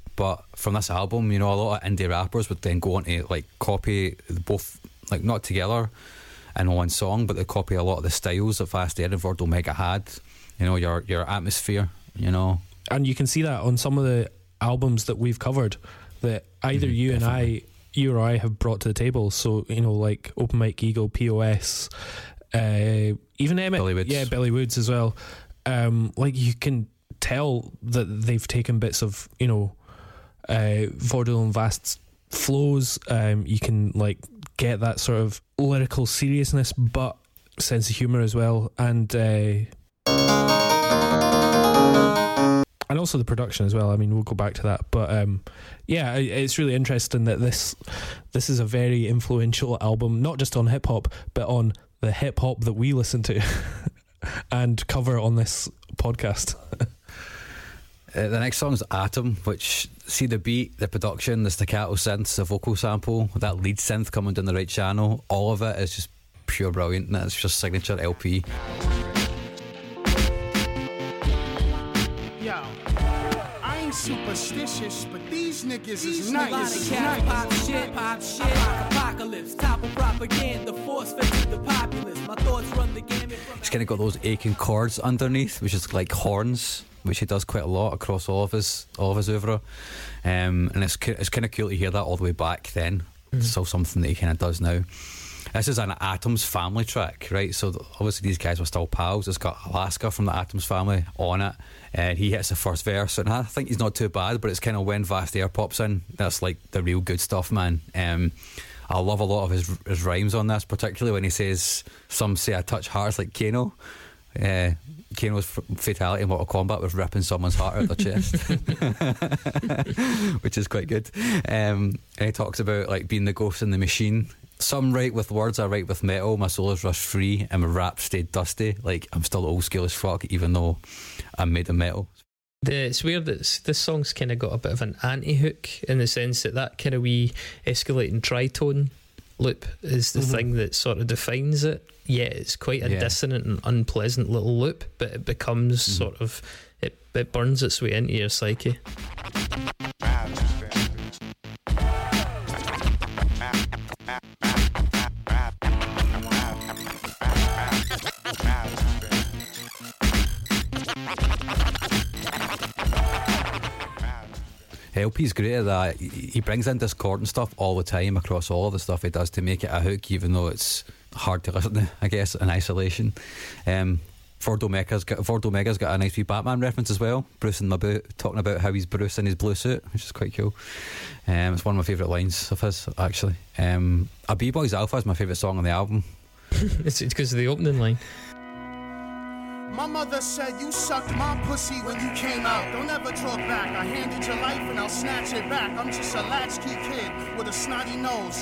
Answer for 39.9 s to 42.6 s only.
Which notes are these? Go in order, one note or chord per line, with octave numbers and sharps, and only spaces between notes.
C#2 C#5
C#5
G#3 F5
D#4 C#5
C#5
D#4 A#4
D#4
D#2 F4
D#4
D#2
F4
D#2 F4
D#4
D#2 F4
G#4
C#3 G#4
G#3
D#4
C#3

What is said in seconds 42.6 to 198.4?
and also the production as well. I mean, we'll go back to that, but um, yeah, it's really interesting that this this is a very influential album, not just on hip hop, but on the hip hop that we listen to and cover on this podcast. Uh, the next song's Atom, which see the beat, the production, the staccato synths, the vocal sample, that lead synth coming down the right channel, all of it is just pure brilliant. And that's just signature El-P. Yo, I ain't superstitious, but these niggas is These nice. niggas cat pop shit, pop shit. Apocalypse, top of propaganda, force fed to the populace. My thoughts run the gamut from He's kind of got those aching chords underneath, which is like horns, which he does quite a lot across all of his all of his oeuvre. Um, and it's it's kind of cool to hear that all the way back then. It's still something that he kind of does now. This is an Atoms family track, right? So obviously these guys were still pals. It's got Alaska from the Atoms family on it, and he hits the first verse, and I think he's not too bad. But it's kind of when Vast Aire pops in, that's like the real good stuff, man. Um, I love a lot of his, his rhymes on this, particularly when he says, "Some say I touch hearts like Kano." Uh, Kano's f- fatality in Mortal Kombat was ripping someone's heart out of their chest, which is quite good. Um, and he talks about like being the ghost in the machine. Some write with words, I write with metal. My soul is rushed free, and my rap stayed dusty. Like I'm still old school as fuck, even though I'm made of metal. The, it's weird that this song's kind of got a bit of an anti hook in the sense that that kind of wee escalating tritone loop is the mm-hmm. thing that sort of defines it. Yeah, it's quite a Yeah. dissonant and unpleasant little loop, but it becomes mm-hmm. sort of it, it burns its way into your psyche. El-P's great at that. He he brings in discord and stuff all the time across all of the stuff he does to make it a hook, even though it's hard to listen to, I guess, in isolation. Um, Vordul Mega's got Vordul Mega's got a nice wee Batman reference as well. Bruce in my boot talking about how he's Bruce in his blue suit, which is quite cool. Um, it's one of my favourite lines of his actually. Um, a B Boys Alpha is my favourite song on the album. it's because of the opening line. My mother said you sucked my pussy when you came out. Don't ever talk back. I handed your life and I'll snatch it back. I'm just a latchkey kid with a snotty nose.